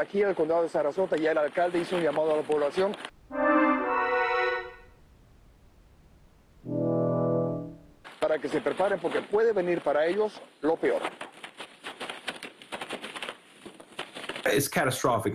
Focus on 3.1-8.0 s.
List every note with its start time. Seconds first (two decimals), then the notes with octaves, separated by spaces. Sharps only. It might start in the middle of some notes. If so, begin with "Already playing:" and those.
3.30 C4 D4 D#4 C5 D5 A5
3.78 F#4 A#4 B4 E6
6.64 B2 E3 G#3 D4 E4